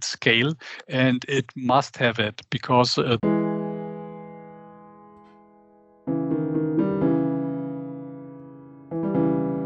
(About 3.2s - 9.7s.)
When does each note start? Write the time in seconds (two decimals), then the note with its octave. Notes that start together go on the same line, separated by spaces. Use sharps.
3.23 E3 G#3
6.07 C#3 E3
6.31 D#3
6.54 D#3
6.77 D#3 G3
7.01 C#3 E3
8.91 E3
9.03 G3
9.14 C#3 E3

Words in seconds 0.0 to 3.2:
scale, and it must have it because uh,